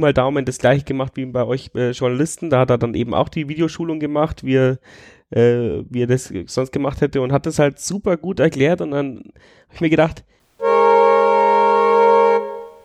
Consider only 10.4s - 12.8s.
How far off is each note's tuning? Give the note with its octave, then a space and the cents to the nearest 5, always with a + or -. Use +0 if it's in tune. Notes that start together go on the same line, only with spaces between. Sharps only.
G#3 +0 A#4 -10 C#5 -25